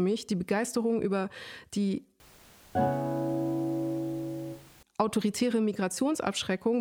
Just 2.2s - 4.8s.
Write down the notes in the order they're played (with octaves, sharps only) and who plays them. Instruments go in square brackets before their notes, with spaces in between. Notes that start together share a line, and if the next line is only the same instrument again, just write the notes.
[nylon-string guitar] C#3 B3 E4 C#5 F#5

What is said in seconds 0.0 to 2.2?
mich. Die Begeisterung über die